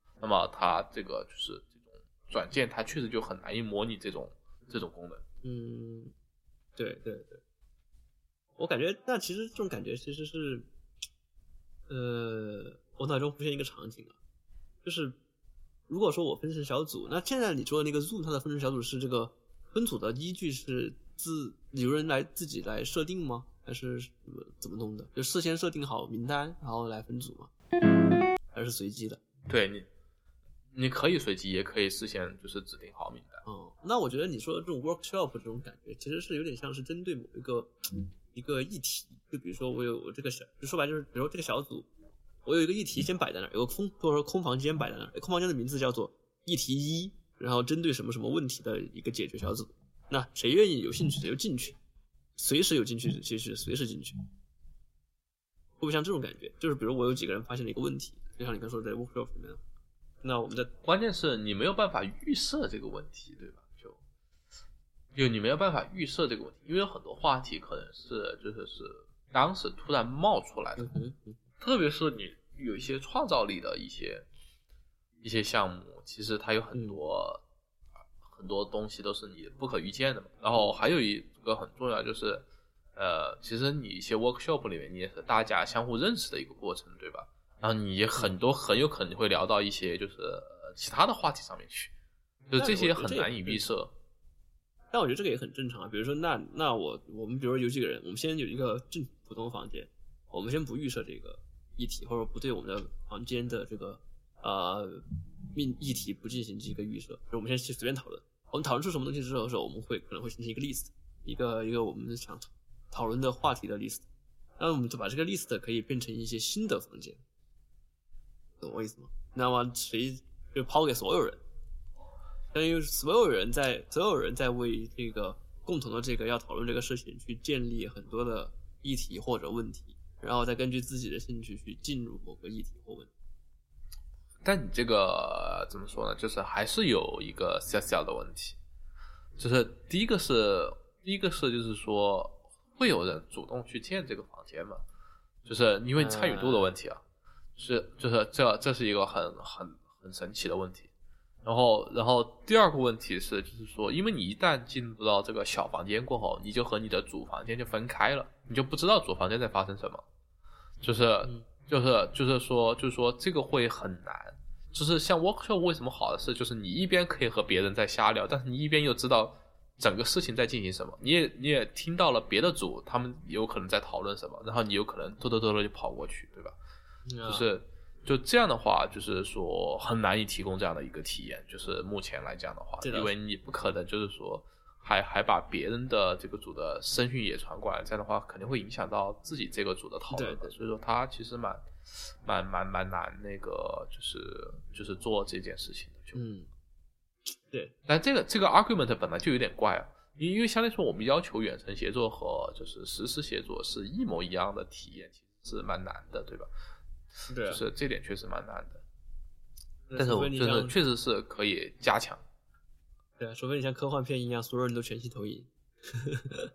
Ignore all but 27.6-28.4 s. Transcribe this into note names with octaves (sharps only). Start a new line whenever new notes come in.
F4
G#2 F3 G#3 C4 E4
F4
F#4